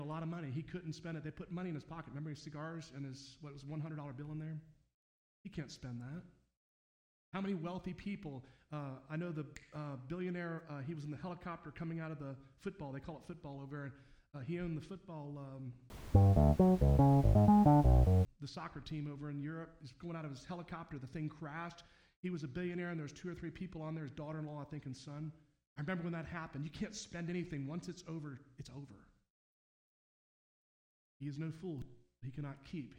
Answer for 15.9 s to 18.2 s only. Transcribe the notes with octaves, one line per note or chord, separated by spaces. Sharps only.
G2
D2
F#3
C#2
C#3
G#1
G#2
G#3
D3
B1
F#2